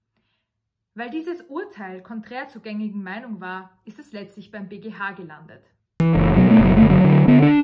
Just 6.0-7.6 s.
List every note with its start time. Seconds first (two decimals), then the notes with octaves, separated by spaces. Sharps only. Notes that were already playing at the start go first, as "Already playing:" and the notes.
Already playing: E3
6.15 F#1
6.36 B2 F#3
6.50 A3
6.59 F#1
6.64 F#3
6.77 A3
6.82 D3
6.90 F#3
7.04 D3
7.27 D3 B3
7.42 D4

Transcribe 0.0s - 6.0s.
Weil dieses Urteil konträr zur gängigen Meinung war, ist es letztlich beim BGH gelandet.